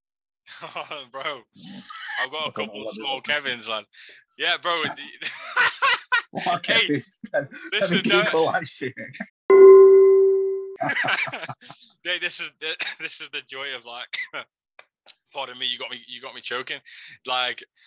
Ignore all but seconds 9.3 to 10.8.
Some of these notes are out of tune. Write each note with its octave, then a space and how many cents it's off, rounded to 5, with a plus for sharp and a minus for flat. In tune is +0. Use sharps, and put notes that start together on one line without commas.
G4 -20